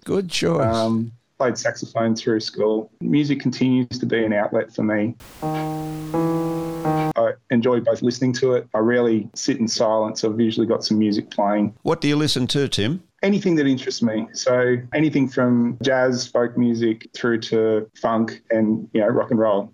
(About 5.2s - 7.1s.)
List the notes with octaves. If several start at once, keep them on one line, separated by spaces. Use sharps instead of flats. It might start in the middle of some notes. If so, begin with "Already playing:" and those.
D#3
E3
D#3